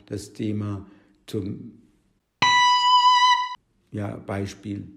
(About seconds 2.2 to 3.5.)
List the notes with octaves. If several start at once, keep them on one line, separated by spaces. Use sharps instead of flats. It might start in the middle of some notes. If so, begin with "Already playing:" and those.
B5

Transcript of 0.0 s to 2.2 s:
das Thema zum